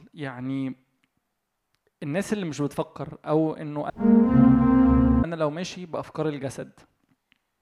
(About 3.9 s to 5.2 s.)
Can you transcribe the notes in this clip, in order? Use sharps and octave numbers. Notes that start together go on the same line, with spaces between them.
G#3 A#3
C#2 C3 A#3 C4
A#3 C4
C#2 B2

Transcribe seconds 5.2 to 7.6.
أنا لو ماشي بأفكار الجسد.